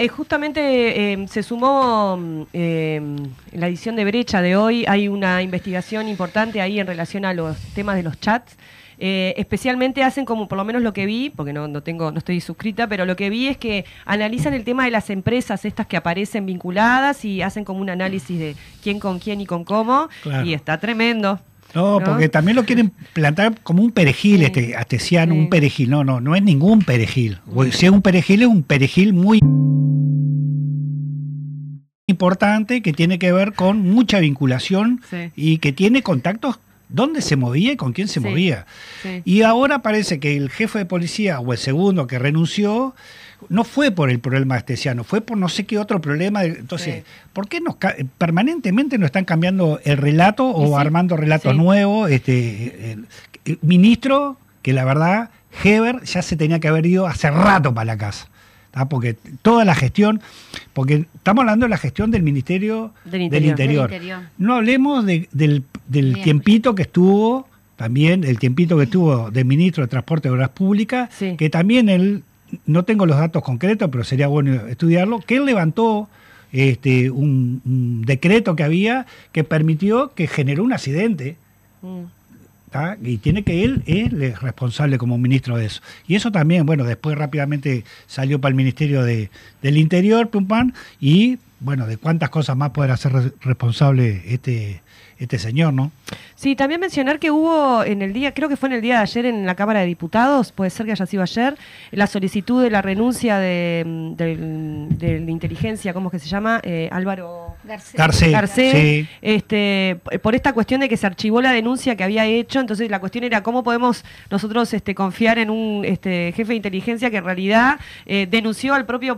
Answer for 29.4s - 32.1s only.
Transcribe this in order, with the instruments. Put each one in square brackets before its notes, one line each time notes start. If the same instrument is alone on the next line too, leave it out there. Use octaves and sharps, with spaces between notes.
[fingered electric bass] D3 C4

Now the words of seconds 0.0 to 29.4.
eh, justamente eh, se sumó mm, eh, la edición de Brecha de hoy, hay una investigación importante ahí en relación a los temas de los chats. Eh, especialmente hacen como por lo menos lo que vi, porque no, no tengo, no estoy suscrita, pero lo que vi es que analizan el tema de las empresas estas que aparecen vinculadas y hacen como un análisis de quién con quién y con cómo. Claro. Y está tremendo. No, ¿No? porque también lo quieren plantar como un perejil, Sí. este astesiano, Sí. un perejil. No, no, no es ningún perejil. Si es un perejil, es un perejil muy